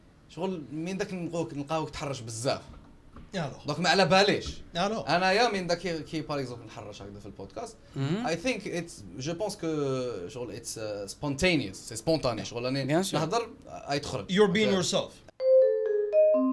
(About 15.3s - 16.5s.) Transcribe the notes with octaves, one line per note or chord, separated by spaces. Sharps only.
C5
A4
G#4
D#5
C4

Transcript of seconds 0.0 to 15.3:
شغل من داك نلقاوك تحرش بزاف. donc ما على باليش. يلا انايا من ذاك كي- par exemple نحرش هكذا في البودكاست. I think it's je pense que شغل it's spontaneous c'est spontané شغل sûr. نهضر اي تخرج. You're being yourself.